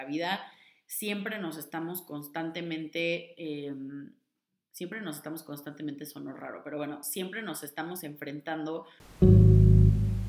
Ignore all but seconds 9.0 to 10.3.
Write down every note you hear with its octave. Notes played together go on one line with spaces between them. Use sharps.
G#1 F#3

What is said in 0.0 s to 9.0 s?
vida, siempre nos estamos constantemente, em, siempre nos estamos constantemente, sonó raro, pero bueno, siempre nos estamos enfrentando